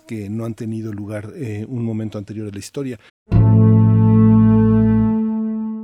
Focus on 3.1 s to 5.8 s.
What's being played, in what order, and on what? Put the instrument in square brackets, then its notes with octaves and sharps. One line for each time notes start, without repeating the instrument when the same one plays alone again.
[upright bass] A1 F3 [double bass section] A3